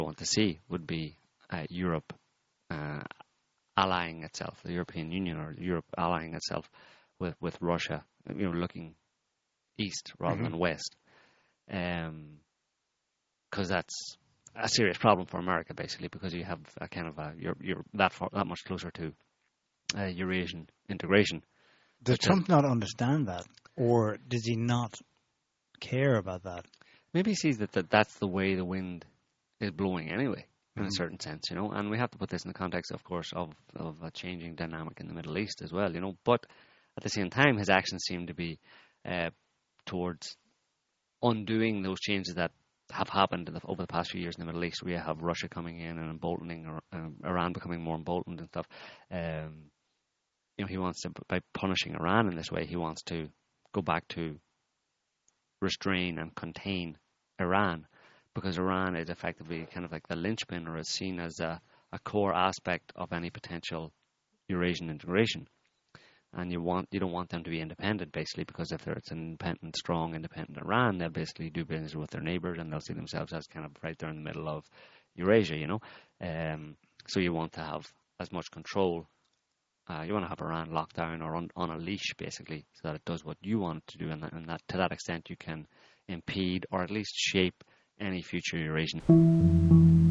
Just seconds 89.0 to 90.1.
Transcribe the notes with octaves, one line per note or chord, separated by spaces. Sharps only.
E3 E4
F2
E3